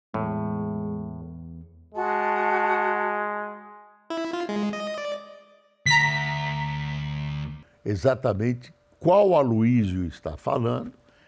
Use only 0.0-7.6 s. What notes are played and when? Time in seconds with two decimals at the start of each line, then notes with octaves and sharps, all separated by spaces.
0.14 E2 A2 G#3
1.94 G#3 F#4 A5
4.10 E4
4.33 F4
4.49 G#3
4.73 D#5
4.98 D5
5.86 D2 A#5 B6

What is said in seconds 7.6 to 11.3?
exatamente qual Aloísio está falando.